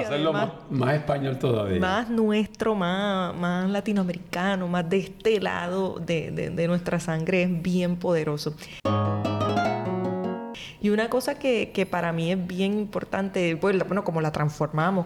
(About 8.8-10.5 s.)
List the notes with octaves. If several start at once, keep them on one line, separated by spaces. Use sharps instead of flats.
G#2 C#5 D#5
E3
G#2 D5 E5
D#5
G#3 E5
F5
A#2 E5 F#5
F#3
C#4
A#3